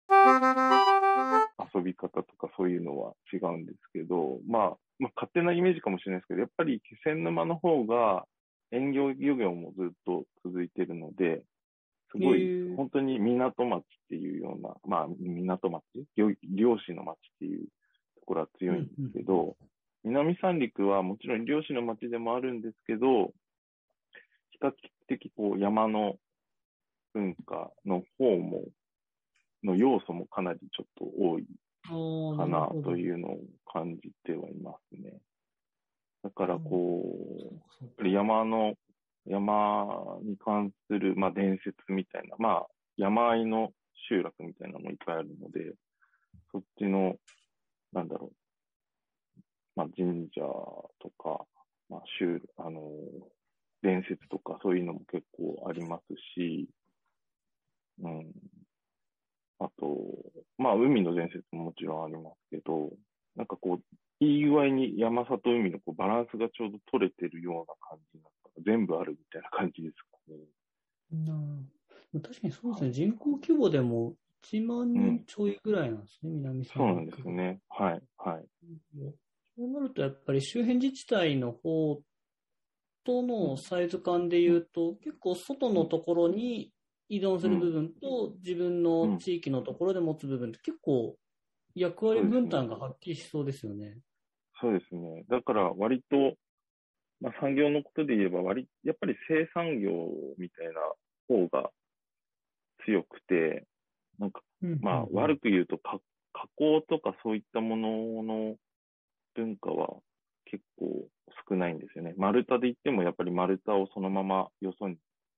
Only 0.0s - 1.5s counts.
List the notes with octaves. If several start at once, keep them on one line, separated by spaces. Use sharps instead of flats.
G4
C4
C4
C4
G4 B5
G4
G4
C4
A4